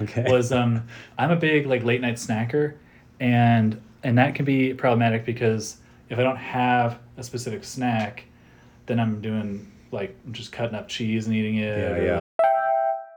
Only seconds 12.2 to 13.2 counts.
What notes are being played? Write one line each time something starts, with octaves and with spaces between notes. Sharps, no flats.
E5 G5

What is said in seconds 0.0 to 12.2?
Okay. Was um, I'm a big like late night snacker, and and that can be problematic because if I don't have a specific snack, then I'm doing like just cutting up cheese and eating it, Yeah, or yeah.